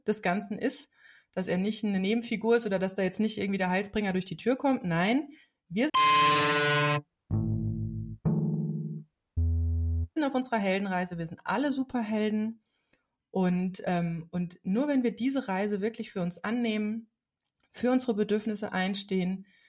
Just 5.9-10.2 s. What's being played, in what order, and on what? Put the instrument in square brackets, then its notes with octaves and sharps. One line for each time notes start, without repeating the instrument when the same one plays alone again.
[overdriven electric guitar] D3 C6
[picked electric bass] G#1 A2
D#3 F3 G#3 A3
[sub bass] E2